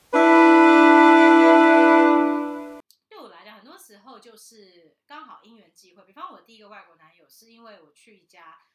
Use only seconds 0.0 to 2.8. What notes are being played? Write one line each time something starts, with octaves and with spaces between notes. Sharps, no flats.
D4 E4 B4